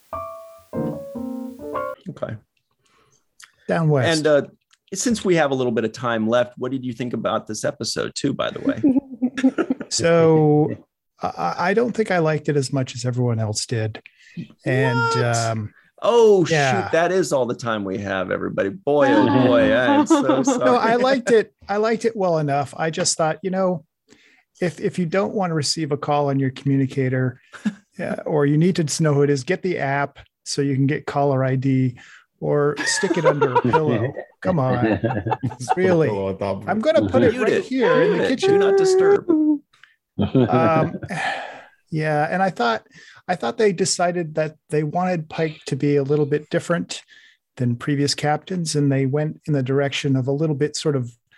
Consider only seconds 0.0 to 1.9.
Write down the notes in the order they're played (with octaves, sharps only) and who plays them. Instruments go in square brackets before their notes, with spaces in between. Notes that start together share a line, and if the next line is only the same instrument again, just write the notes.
[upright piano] E5 C#6 D6
D3 E3 A3 A#3 C5
C#5
A#3 C4 A#4
D4 A4
C5 D5 C6 C#6 F6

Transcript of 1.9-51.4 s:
Okay. Down west. And uh, since we have a little bit of time left, what did you think about this episode, too, by the way? so I, I don't think I liked it as much as everyone else did. And What? um, Oh, Yeah. shoot. That is all the time we have, everybody. Boy, oh boy. I'm so sorry. no, I liked it. I liked it well enough. I just thought, you know, if if you don't want to receive a call on your communicator, yeah, or you need to know who it is, get the app so you can get caller ID, or stick it under a pillow. Come on, really? Pillow on top of I'm going to put it right it. here in the it. kitchen. Do not disturb. Um, yeah, and I thought I thought they decided that they wanted Pike to be a little bit different than previous captains, and they went in the direction of a little bit sort of